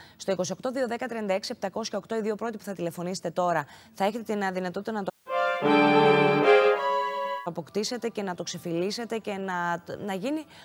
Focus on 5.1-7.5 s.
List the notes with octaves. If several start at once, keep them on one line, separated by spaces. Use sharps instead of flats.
C5 D5 F5
D3 F#3 G#3 G#4 A4 G5
G#4 C5 D5 D#5 F5 G5
C#5 B5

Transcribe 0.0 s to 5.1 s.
Στο 28 210 708 οι δύο πρώτοι που θα τηλεφωνήσετε τώρα θα έχετε την δυνατότητα να το